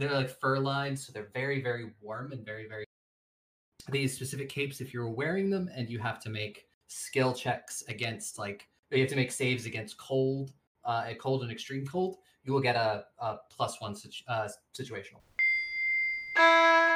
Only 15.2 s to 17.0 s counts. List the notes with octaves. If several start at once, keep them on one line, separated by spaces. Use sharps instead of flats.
C7
E4 G#6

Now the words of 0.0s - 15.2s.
They're like fur lines, so they're very, very warm and very, very. These specific capes, if you're wearing them, and you have to make skill checks against like, or you have to make saves against cold, uh, cold and extreme cold, you will get a, a plus one situ- uh, situational